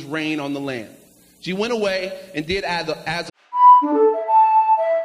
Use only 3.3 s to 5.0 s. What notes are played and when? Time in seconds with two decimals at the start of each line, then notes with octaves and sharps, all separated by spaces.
3.53 B5
3.82 D4
3.94 A4
4.13 E5
4.27 A5
4.77 E5